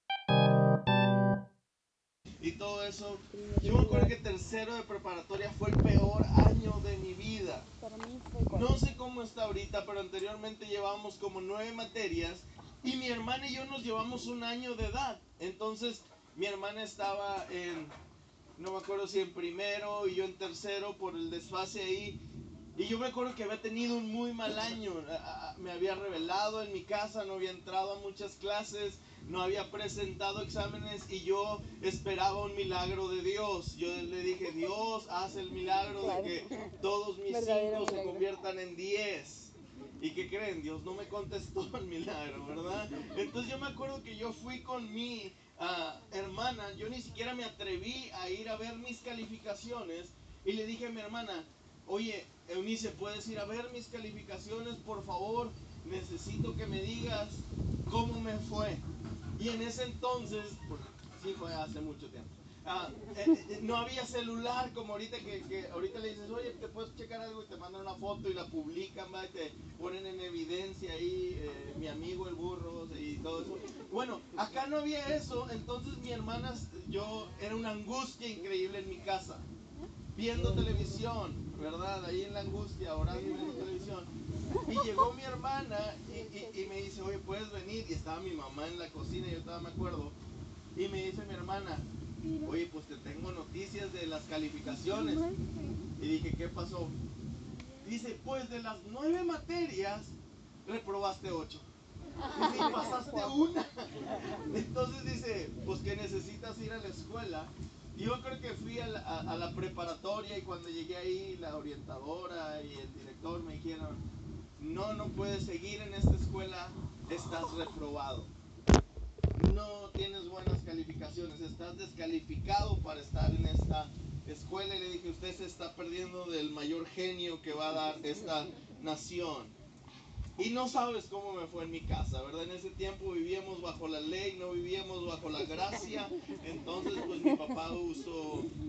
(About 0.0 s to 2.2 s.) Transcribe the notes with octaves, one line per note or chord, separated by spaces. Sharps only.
G5
C3 D#3 G3 G#5
B2 G3 A5